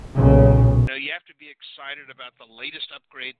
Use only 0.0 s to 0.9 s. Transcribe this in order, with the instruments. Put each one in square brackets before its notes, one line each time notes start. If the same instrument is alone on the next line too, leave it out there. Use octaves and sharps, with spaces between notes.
[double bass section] B1 A#2 C#3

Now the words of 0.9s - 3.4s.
know, you have to be excited about the latest upgrade